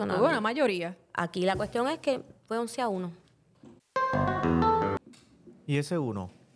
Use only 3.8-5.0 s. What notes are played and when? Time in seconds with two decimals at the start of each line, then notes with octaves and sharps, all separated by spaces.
3.96 C5
4.13 G1
4.28 F#4
4.43 E2
4.62 A4
4.82 G2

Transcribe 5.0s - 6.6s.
Y ese uno,